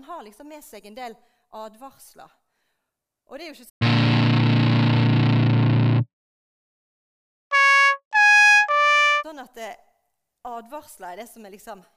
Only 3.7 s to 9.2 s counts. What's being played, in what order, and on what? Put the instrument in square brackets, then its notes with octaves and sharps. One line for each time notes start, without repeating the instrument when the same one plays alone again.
[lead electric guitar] A#2 D3
[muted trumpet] C#5
G#5
D5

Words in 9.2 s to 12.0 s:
sånn at eh, advarsler er det som er liksom